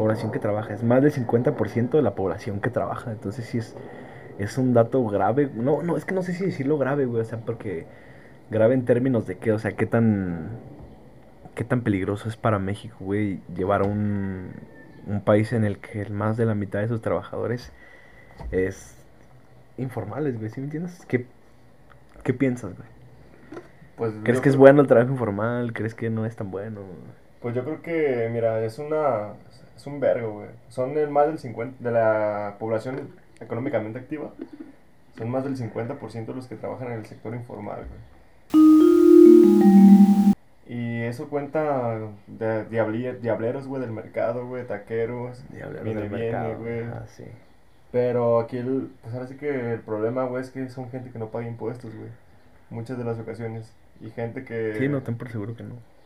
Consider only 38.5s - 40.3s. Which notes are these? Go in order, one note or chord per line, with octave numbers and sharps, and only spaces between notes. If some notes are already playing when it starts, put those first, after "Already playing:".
D#4
F4
A#3
G#3
G3
A#3
G#3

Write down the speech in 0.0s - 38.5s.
Población que trabaja, es más del 50% de la población que trabaja. Entonces, sí es, es un dato grave. No, no, es que no sé si decirlo grave, güey. O sea, porque grave en términos de qué, o sea, qué tan, qué tan peligroso es para México, güey, llevar un, un país en el que más de la mitad de sus trabajadores es informales, güey, ¿sí me entiendes? ¿Qué, qué piensas, güey? Pues ¿Crees que es bueno el trabajo informal? ¿Crees que no es tan bueno? Pues yo creo que, mira, es una. Es un vergo, güey. Son el más del 50% de la población económicamente activa. Son más del 50% los que trabajan en el sector informal, güey.